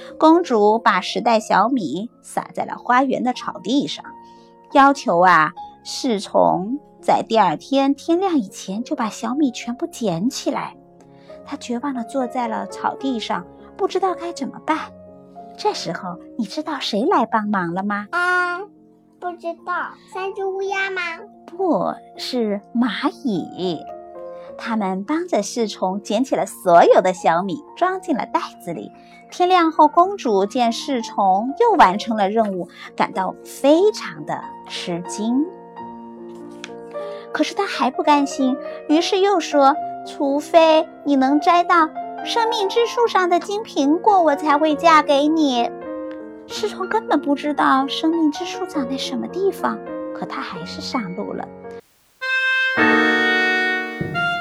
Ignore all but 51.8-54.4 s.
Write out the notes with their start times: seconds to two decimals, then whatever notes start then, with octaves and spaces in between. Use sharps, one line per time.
52.22 C5
52.77 A#3 D#4 F#4 A4
54.14 F5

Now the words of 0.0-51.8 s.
公主把十袋小米撒在了花园的草地上，要求啊，侍从在第二天天亮以前就把小米全部捡起来。他绝望地坐在了草地上，不知道该怎么办。这时候，你知道谁来帮忙了吗？啊，不知道三只乌鸦吗？不是蚂蚁。他们帮着侍从捡起了所有的小米，装进了袋子里。天亮后，公主见侍从又完成了任务，感到非常的吃惊。可是她还不甘心，于是又说：“除非你能摘到生命之树上的金苹果，我才会嫁给你。”侍从根本不知道生命之树长在什么地方，可他还是上路了。